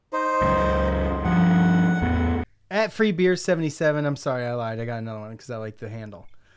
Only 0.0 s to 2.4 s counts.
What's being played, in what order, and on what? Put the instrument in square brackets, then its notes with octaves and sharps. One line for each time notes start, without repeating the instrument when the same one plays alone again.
[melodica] D#4 C5
[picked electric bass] C#2 F#2
[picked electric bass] G2 F3 [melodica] F#5
[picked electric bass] E2 A2 B3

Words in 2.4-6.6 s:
At free beer seventy seven. I'm sorry, I lied. I got another one because I like the handle.